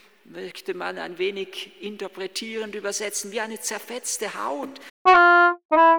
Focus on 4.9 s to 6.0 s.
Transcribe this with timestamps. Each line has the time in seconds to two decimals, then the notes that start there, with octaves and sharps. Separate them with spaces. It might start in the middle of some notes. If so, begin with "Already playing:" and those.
5.06 F#4
5.14 F4
5.72 D#4
5.76 E4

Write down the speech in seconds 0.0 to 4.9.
möchte man ein wenig interpretierend übersetzen, wie eine zerfetzte Haut.